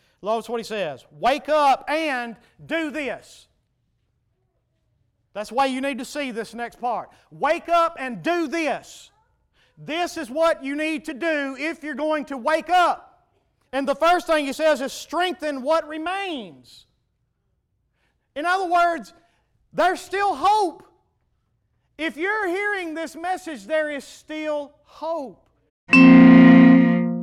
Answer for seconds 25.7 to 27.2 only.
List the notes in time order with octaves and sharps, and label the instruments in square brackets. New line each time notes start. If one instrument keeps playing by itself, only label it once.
[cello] F3 A#3 [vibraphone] C4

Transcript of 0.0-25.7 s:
Notice what he says Wake up and do this. That's why you need to see this next part. Wake up and do this. This is what you need to do if you're going to wake up. And the first thing he says is strengthen what remains. In other words, there's still hope. If you're hearing this message, there is still hope.